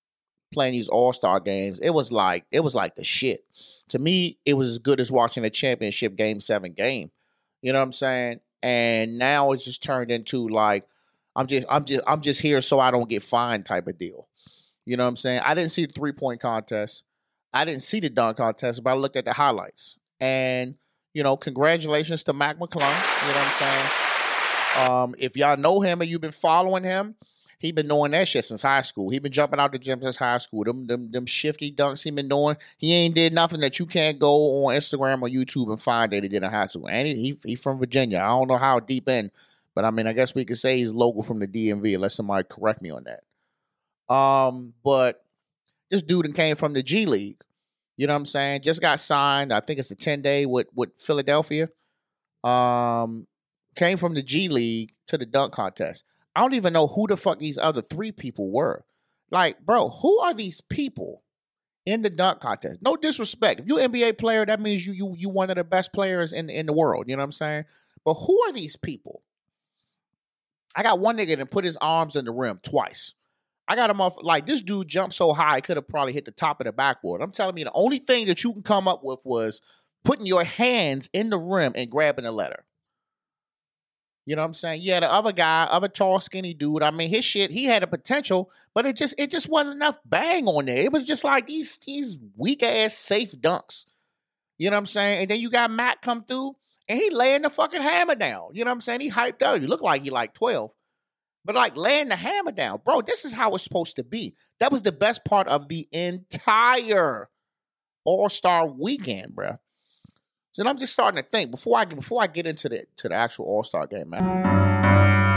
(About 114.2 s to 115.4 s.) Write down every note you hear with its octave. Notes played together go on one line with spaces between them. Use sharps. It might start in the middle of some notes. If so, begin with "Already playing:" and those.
Already playing: F#3
G2
G2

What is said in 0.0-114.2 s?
playing these All Star games, it was like it was like the shit. To me, it was as good as watching a championship game seven game. You know what I'm saying? And now it's just turned into like I'm just I'm just I'm just here so I don't get fined type of deal. You know what I'm saying? I didn't see the three point contest. I didn't see the dunk contest, but I looked at the highlights. And, you know, congratulations to Mac McClung. You know what I'm saying? Um, if y'all know him and you've been following him, he been doing that shit since high school. He been jumping out the gym since high school. Them them them shifty dunks he been doing. He ain't did nothing that you can't go on Instagram or YouTube and find that he did in high school. And he he, he from Virginia. I don't know how deep in, but I mean I guess we could say he's local from the DMV unless somebody correct me on that. Um, but this dude came from the G League. You know what I'm saying? Just got signed. I think it's a 10 day with with Philadelphia. Um, came from the G League to the dunk contest. I don't even know who the fuck these other three people were. Like, bro, who are these people in the dunk contest? No disrespect. If you're an NBA player, that means you you you one of the best players in in the world. You know what I'm saying? But who are these people? I got one nigga that put his arms in the rim twice. I got him off like this dude jumped so high, could have probably hit the top of the backboard. I'm telling you, the only thing that you can come up with was putting your hands in the rim and grabbing the letter. You know what I'm saying? Yeah, the other guy, other tall, skinny dude. I mean, his shit, he had a potential, but it just it just wasn't enough bang on there. It was just like these these weak ass safe dunks. You know what I'm saying? And then you got Mac come through and he laying the fucking hammer down. You know what I'm saying? He hyped up. He looked like he like 12. But like laying the hammer down. Bro, this is how it's supposed to be. That was the best part of the entire All-Star weekend, bro. So I'm just starting to think before I before I get into the to the actual All Star game, man.